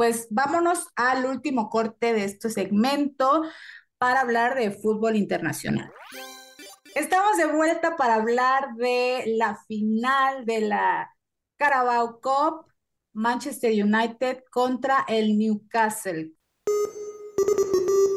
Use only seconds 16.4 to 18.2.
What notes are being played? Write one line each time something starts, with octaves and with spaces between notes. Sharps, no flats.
G#4
G4
G#4
G4
F#4
G4